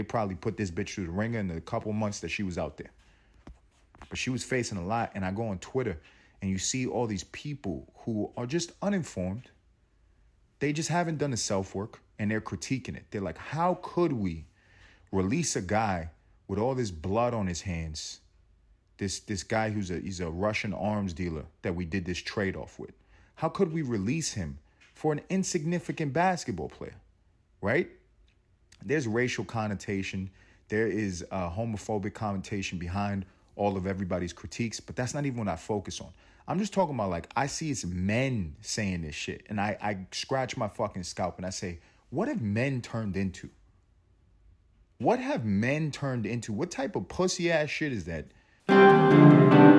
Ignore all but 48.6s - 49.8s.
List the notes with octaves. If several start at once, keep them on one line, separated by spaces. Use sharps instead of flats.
G3 C4 G4
D#2
D3 F3 G#3
C3
D#3 G3 B3 D4